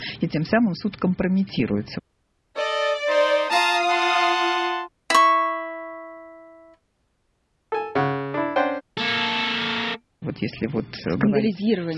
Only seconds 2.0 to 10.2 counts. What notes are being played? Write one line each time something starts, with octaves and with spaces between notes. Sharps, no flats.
A4 D5 D#5
D#4 C5
F4 F5 A5 A#5 D#6
F#5 A5 C6
E4 C#6
A4 G#5
C#3 F#5
D4 E4
C#4 D4 C5 F#5 G5
A#3 A4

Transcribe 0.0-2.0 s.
и тем самым суд компрометируется.